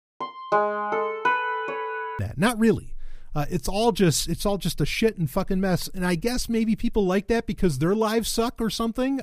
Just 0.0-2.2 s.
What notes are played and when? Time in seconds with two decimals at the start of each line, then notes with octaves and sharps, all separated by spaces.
0.20 C6
0.52 G#3
0.92 A4
1.25 B4
1.68 C#5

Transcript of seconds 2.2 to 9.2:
that. Not really. Uh, it's all just it's all just a shit and fucking mess. And I guess maybe people like that because their lives suck or something.